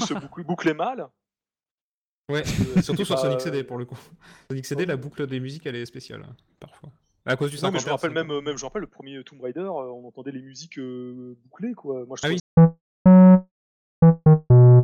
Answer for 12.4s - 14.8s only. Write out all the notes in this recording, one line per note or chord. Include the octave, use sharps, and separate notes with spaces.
E3
F#3
E3
D#3
B2